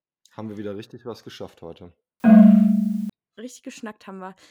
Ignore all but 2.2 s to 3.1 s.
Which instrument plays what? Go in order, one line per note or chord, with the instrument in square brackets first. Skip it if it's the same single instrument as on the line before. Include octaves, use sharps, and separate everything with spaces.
[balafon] G3 A3 A#3